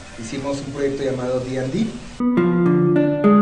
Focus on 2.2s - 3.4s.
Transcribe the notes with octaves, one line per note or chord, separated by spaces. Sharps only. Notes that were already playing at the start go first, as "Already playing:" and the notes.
Already playing: B3
F3
D3
D4
G#3